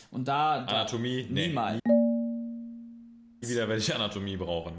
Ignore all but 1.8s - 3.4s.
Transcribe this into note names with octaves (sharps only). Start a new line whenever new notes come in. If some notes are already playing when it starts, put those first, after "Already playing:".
A#3 D5